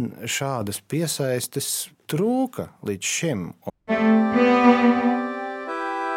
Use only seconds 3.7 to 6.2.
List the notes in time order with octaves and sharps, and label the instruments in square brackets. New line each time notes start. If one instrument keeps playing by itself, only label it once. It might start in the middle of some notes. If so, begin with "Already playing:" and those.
[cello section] A3 [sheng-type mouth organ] C4 G4 D5
[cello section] B3
[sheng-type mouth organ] E4 G4 B4 E5 G5